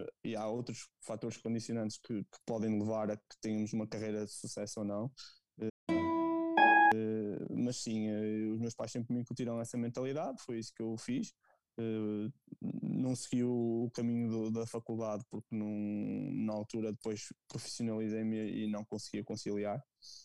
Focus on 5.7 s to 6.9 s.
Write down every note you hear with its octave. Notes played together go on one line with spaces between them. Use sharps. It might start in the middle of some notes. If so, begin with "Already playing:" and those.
E4
G#5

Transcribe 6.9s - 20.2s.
mas sim, os meus pais sempre me incutiram essa mentalidade, foi isso que eu fiz. Uh, não segui o caminho do, da faculdade porque na altura depois profissionalizei-me e não conseguia conciliar.